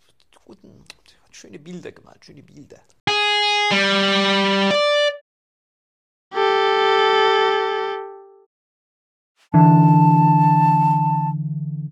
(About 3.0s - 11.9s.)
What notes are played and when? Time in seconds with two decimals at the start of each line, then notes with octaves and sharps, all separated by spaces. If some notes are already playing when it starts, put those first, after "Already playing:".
3.08 G#4
3.72 G3
4.71 D5
6.34 G4 A4
9.54 D3 E3 A5